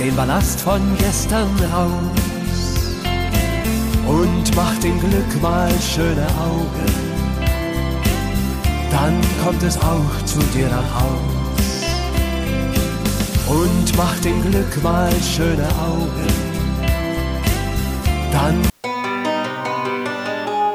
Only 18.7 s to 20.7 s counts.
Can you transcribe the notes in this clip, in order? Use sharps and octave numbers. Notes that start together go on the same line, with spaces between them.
B3
G3
D#4
C3
B3
G3
D4
G#3
G#4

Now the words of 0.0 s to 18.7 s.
den Ballast von gestern raus und mach dem Glück mal schöne Augen. Dann kommt es auch zu dir nach Haus und mach dem Glück mal schöne Augen. Dann